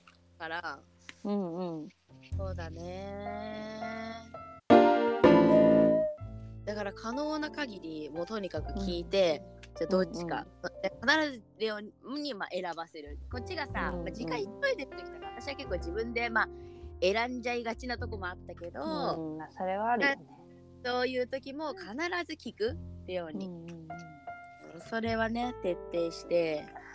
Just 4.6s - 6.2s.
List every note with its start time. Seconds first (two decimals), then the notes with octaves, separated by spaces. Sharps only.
4.70 A#3 D4 F4 G4
5.24 A1 F3 D4 B5
5.49 D#5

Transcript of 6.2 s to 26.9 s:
だから可能な限りもうとにかく聞いて、じゃあどっちか、で必ずレオンにまあ選ばせる。こっちがさ、うんうん。まあ時間急いでる時とか私は結構自分でまあ選んじゃいがちなとこもあったけど、うんそれはあるよね。そういう時も必ず聞くレオンに、うんうんうん。それはね徹底して。